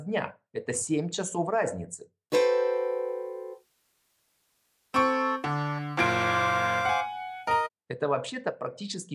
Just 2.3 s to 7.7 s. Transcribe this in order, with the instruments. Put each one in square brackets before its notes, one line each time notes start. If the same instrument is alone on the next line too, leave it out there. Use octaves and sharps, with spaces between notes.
[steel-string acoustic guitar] F#4 A4 B4 C5 D#5 G5
[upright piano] C4 C#6 [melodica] A4
[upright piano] D3 [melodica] D4
[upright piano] F#1 A#2 D7 [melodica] C5 F5 D6
[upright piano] F#5 G#5
[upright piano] A#4 A#5 [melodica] D#5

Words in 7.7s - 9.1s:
Это вообще-то практически